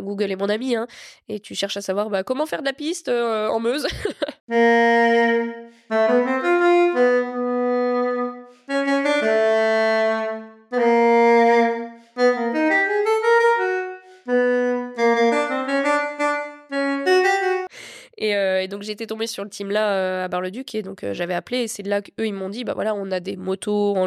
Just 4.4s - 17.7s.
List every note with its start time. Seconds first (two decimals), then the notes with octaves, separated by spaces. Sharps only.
4.51 A#3
5.91 A3
6.08 B3
6.25 C4
6.43 F4
6.60 F4
6.95 B3
7.30 B3
8.69 C#4
8.87 C#4
9.05 D4
9.22 A3
10.72 B3
10.79 A#3
12.18 B3
12.36 A#3
12.54 D#4
12.70 G4
12.88 G#4
13.06 A4
13.23 A#4
13.40 A#4
13.58 F#4
14.28 B3
14.98 A#3
15.14 A#3
15.32 D4
15.50 C4
15.67 C#4
15.84 D4
16.20 D4
16.71 C#4
17.06 F#4
17.24 G4
17.42 F#4